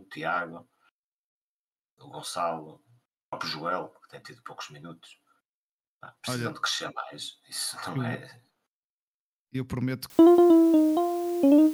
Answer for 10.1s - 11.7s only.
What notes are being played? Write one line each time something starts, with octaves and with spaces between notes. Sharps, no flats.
E4
F4
F4
E4
D#4
F4
C#4
D4
D#4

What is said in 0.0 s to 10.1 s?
o Tiago, o Gonçalo, o próprio Joel, que tem tido poucos minutos. Ah, precisam Olha, de crescer mais. Isso não é. Eu prometo